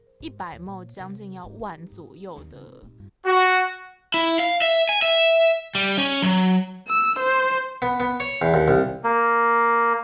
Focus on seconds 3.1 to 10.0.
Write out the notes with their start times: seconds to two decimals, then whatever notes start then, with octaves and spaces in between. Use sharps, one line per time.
3.26 F#4
4.14 E4
4.39 F5
4.62 E5
4.89 G#5
5.02 E5
5.75 G3
5.98 C#4
6.22 F#3
6.88 E6
7.19 C5
7.82 B3
8.00 B3
8.20 C#5
8.42 E2
8.54 D#2
8.68 C2
9.04 A#3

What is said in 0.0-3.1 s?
一百 ml 将近要万左右的